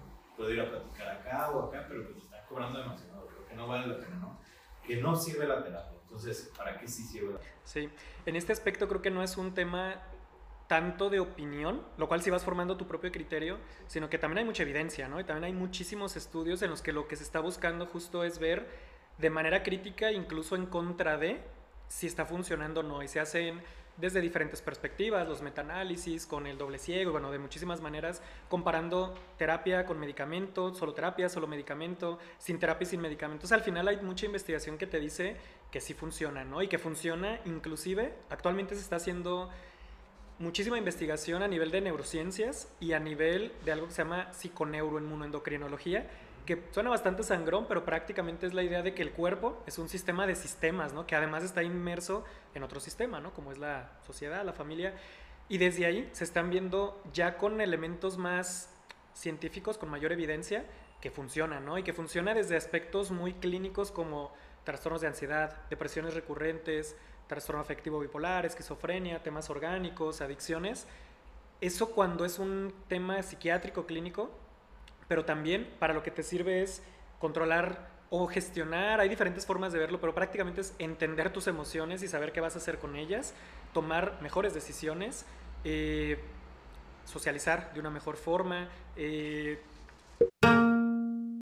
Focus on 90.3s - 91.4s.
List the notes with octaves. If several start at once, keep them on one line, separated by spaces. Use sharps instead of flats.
A#3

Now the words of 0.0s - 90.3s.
Puedo ir a platicar acá o acá, pero pues están cobrando demasiado, creo que no vale la pena, ¿no? Que no sirve la terapia. Entonces, ¿para qué sí sirve la terapia? Sí, en este aspecto creo que no es un tema tanto de opinión, lo cual sí vas formando tu propio criterio, sino que también hay mucha evidencia, ¿no? Y también hay muchísimos estudios en los que lo que se está buscando justo es ver de manera crítica, incluso en contra de, si está funcionando o no. Y se hacen desde diferentes perspectivas, los metaanálisis, con el doble ciego, bueno, de muchísimas maneras, comparando terapia con medicamento, solo terapia, solo medicamento, sin terapia y sin medicamentos. Al final hay mucha investigación que te dice que sí funciona, ¿no? Y que funciona, inclusive, actualmente se está haciendo muchísima investigación a nivel de neurociencias y a nivel de algo que se llama psiconeuroinmunoendocrinología, que suena bastante sangrón, pero prácticamente es la idea de que el cuerpo es un sistema de sistemas, ¿no? que además está inmerso en otro sistema, ¿no? como es la sociedad, la familia, y desde ahí se están viendo ya con elementos más científicos, con mayor evidencia, que funcionan, ¿no? y que funciona desde aspectos muy clínicos como trastornos de ansiedad, depresiones recurrentes, trastorno afectivo bipolar, esquizofrenia, temas orgánicos, adicciones. Eso cuando es un tema psiquiátrico clínico, pero también para lo que te sirve es controlar o gestionar, hay diferentes formas de verlo, pero prácticamente es entender tus emociones y saber qué vas a hacer con ellas, tomar mejores decisiones, eh, socializar de una mejor forma, eh,